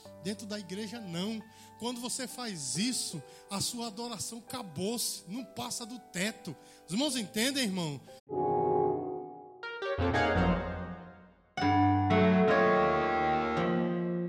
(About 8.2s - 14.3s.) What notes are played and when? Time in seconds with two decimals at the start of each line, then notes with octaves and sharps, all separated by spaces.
8.30 E2 G2 C3 D#3 F#4 G#4
9.63 A#4
9.82 G4 C#5
9.98 F2 A#2 C4 A4
10.13 A#3 D#4 G#4 C#5 F5 F#5
10.34 G1 F2 F3 F#3 C5 A#5
11.57 G2 F#5
12.10 F#3 A3
12.48 A#3 F4 C#5 D#5
13.57 F3